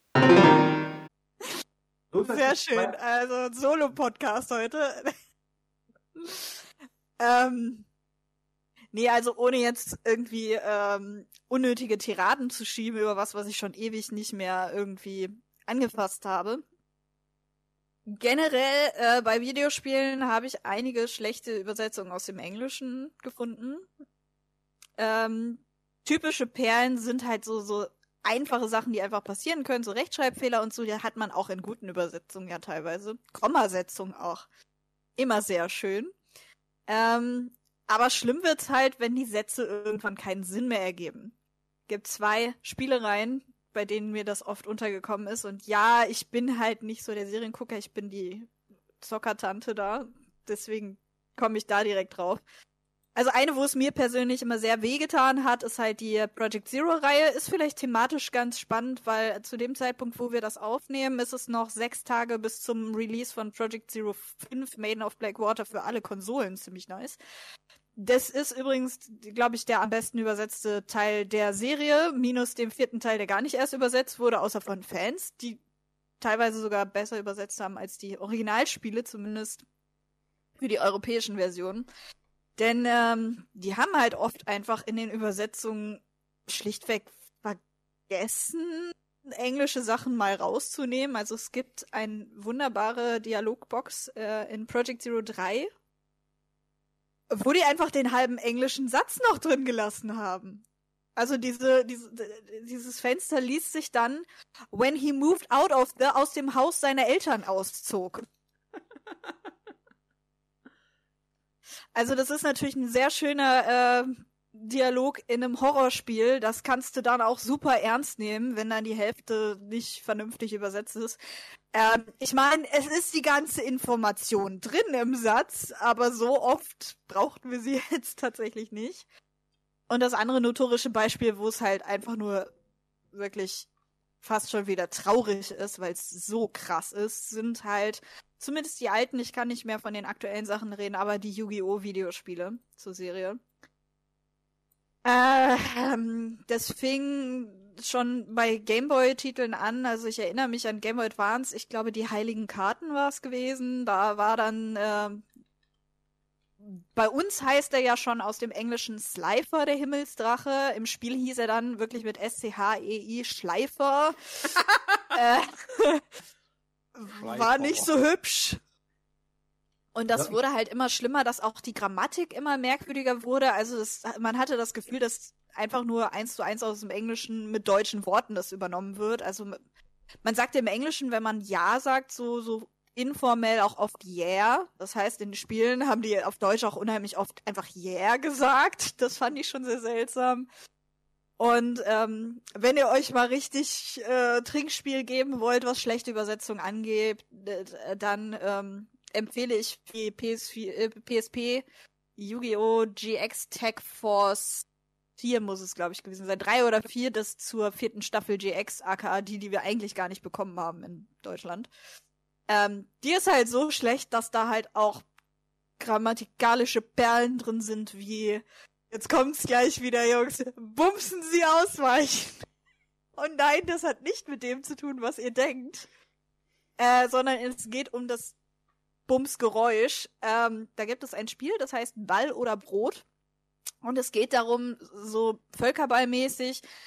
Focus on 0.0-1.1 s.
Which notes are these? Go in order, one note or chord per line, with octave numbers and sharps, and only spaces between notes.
C3
C4
F3
G3
D#3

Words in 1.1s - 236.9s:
Sehr schön, also Solo-Podcast heute. ähm, nee, also ohne jetzt irgendwie ähm, unnötige Tiraden zu schieben über was, was ich schon ewig nicht mehr irgendwie angefasst habe. Generell äh, bei Videospielen habe ich einige schlechte Übersetzungen aus dem Englischen gefunden. Ähm, typische Perlen sind halt so so einfache Sachen, die einfach passieren können, so Rechtschreibfehler und so, die hat man auch in guten Übersetzungen ja teilweise. Kommasetzung auch. Immer sehr schön. Ähm, aber schlimm wird's halt, wenn die Sätze irgendwann keinen Sinn mehr ergeben. Gibt zwei Spielereien, bei denen mir das oft untergekommen ist. Und ja, ich bin halt nicht so der Seriengucker, ich bin die Zockertante da. Deswegen komme ich da direkt drauf. Also eine, wo es mir persönlich immer sehr wehgetan hat, ist halt die Project Zero-Reihe. Ist vielleicht thematisch ganz spannend, weil zu dem Zeitpunkt, wo wir das aufnehmen, ist es noch sechs Tage bis zum Release von Project Zero 5 Maiden of Blackwater für alle Konsolen. Ziemlich nice. Das ist übrigens, glaube ich, der am besten übersetzte Teil der Serie, minus dem vierten Teil, der gar nicht erst übersetzt wurde, außer von Fans, die teilweise sogar besser übersetzt haben als die Originalspiele, zumindest für die europäischen Versionen. Denn ähm, die haben halt oft einfach in den Übersetzungen schlichtweg vergessen, englische Sachen mal rauszunehmen. Also es gibt eine wunderbare Dialogbox äh, in Project Zero 3, wo die einfach den halben englischen Satz noch drin gelassen haben. Also diese, diese, dieses Fenster liest sich dann, when he moved out of the, aus dem Haus seiner Eltern auszog. Also das ist natürlich ein sehr schöner äh, Dialog in einem Horrorspiel. Das kannst du dann auch super ernst nehmen, wenn dann die Hälfte nicht vernünftig übersetzt ist. Ähm, ich meine, es ist die ganze Information drin im Satz, aber so oft brauchten wir sie jetzt tatsächlich nicht. Und das andere notorische Beispiel, wo es halt einfach nur wirklich fast schon wieder traurig ist, weil es so krass ist, sind halt zumindest die alten, ich kann nicht mehr von den aktuellen Sachen reden, aber die Yu-Gi-Oh! Videospiele zur Serie. Ähm, das fing schon bei Gameboy-Titeln an. Also ich erinnere mich an Gameboy Advance. Ich glaube, die Heiligen Karten war es gewesen. Da war dann äh, bei uns heißt er ja schon aus dem Englischen Slifer, der Himmelsdrache. Im Spiel hieß er dann wirklich mit S-C-H-E-I Schleifer. äh, war nicht so hübsch. Und das ja. wurde halt immer schlimmer, dass auch die Grammatik immer merkwürdiger wurde. Also das, man hatte das Gefühl, dass einfach nur eins zu eins aus dem Englischen mit deutschen Worten das übernommen wird. Also man sagt im Englischen, wenn man Ja sagt, so, so informell auch oft Yeah. Das heißt, in den Spielen haben die auf Deutsch auch unheimlich oft einfach Yeah gesagt. Das fand ich schon sehr seltsam. Und ähm, wenn ihr euch mal richtig äh, Trinkspiel geben wollt, was schlechte Übersetzung angeht, äh, dann ähm, empfehle ich die PS4, äh, PSP Yu-Gi-Oh! GX Tech Force 4 muss es, glaube ich, gewesen sein. Drei oder vier, das zur vierten Staffel GX, aka die, die wir eigentlich gar nicht bekommen haben in Deutschland. Ähm, die ist halt so schlecht, dass da halt auch grammatikalische Perlen drin sind, wie Jetzt kommt's gleich wieder, Jungs. Bumsen Sie ausweichen. Und nein, das hat nicht mit dem zu tun, was ihr denkt. Äh, sondern es geht um das Bumsgeräusch. Ähm, da gibt es ein Spiel, das heißt Ball oder Brot. Und es geht darum, so völkerballmäßig,